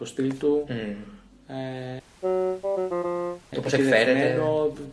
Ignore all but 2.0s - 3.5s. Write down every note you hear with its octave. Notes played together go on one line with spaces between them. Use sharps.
F#3
G3
F#3
F3
F3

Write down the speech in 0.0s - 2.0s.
στυλ του. Μμ. Ε,